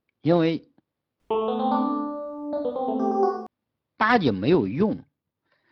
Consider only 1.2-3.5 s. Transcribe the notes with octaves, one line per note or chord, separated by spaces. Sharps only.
A3
B3
C4
D4
D4
B3
C4
A3
G4
G4
F#4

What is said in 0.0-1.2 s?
因为